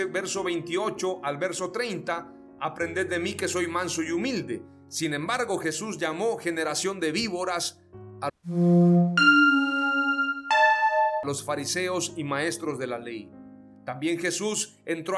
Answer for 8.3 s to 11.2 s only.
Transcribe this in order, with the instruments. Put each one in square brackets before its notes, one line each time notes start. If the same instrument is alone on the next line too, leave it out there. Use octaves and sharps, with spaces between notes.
[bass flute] F3
[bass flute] D4 [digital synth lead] F6
[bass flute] C#4
[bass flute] D#5 [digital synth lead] A5